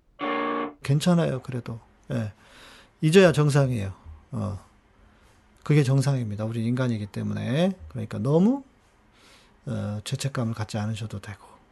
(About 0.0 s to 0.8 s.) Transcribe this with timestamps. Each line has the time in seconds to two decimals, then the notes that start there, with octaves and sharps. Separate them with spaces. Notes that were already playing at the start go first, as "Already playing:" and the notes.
0.21 D3 A#3 C#5